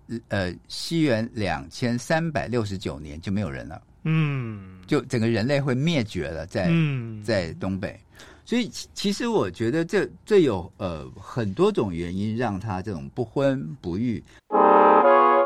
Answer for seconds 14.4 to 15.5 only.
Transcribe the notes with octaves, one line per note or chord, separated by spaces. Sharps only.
G3 A#3 C4 D#4 G#4 A4
B3 F4 G#4 B4 C#5